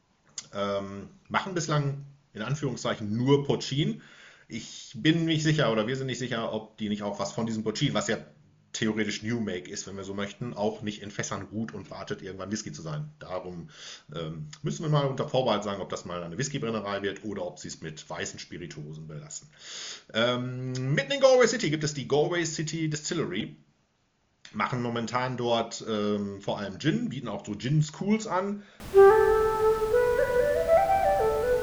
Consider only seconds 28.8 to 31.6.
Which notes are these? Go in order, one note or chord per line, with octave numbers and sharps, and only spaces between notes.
G4
A4
B4
D5
B4
D5
E5
E5
G5
G5
D5
A4
B4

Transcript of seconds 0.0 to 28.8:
Ähm, machen bislang in Anführungszeichen nur Pochin. Ich bin nicht sicher oder wir sind nicht sicher, ob die nicht auch was von diesem Pochin, was ja theoretisch New Make ist, wenn wir so möchten, auch nicht in Fässern ruht und wartet, irgendwann Whisky zu sein. Darum ähm, müssen wir mal unter Vorbehalt sagen, ob das mal eine Whiskybrennerei wird oder ob sie es mit weißen Spirituosen belassen. Ähm, mitten in Galway City gibt es die Galway City Distillery. Machen momentan dort ähm, vor allem Gin, bieten auch so Gin-Schools an